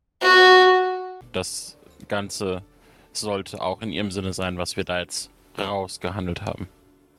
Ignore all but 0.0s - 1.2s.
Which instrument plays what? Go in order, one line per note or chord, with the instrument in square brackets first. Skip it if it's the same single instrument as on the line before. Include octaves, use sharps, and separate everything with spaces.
[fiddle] F#4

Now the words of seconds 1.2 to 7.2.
Das Ganze sollte auch in ihrem Sinne sein, was wir da jetzt rausgehandelt haben.